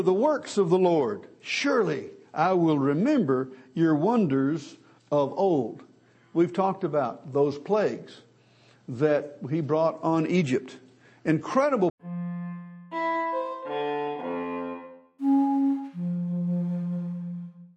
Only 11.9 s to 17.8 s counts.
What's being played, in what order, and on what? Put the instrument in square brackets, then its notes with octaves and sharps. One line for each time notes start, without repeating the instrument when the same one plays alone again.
[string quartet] F3
E4
C5
D3
F2
[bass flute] C#4
F3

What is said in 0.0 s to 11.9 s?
the works of the Lord. Surely I will remember your wonders of old. We've talked about those plagues that he brought on Egypt. Incredible